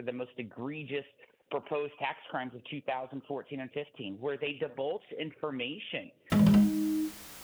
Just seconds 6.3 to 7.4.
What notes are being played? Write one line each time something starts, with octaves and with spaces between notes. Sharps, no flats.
G#3
E3
G#3
D#4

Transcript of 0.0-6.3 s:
the most egregious proposed tax crimes of 2014 and 15, where they divulged information